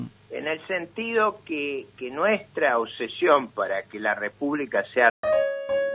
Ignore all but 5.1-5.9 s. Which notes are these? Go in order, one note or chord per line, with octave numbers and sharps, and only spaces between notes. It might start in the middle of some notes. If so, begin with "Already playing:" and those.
D#5
C#5
C#5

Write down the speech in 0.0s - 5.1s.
En el sentido que, que nuestra obsesión para que la República sea